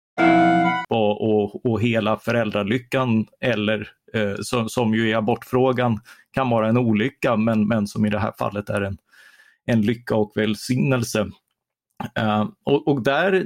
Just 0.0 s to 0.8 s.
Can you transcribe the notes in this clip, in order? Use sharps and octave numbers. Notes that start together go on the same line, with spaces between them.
B1 F2 E4 F5 F#5
F#5 B5